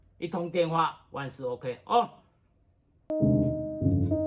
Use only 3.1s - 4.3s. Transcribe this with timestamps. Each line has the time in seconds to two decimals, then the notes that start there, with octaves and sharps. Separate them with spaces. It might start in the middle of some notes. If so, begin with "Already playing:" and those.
Already playing: D#4
3.20 E1 D2 C3 D#3 G#3
3.81 G1 F2 C#3
4.11 D#4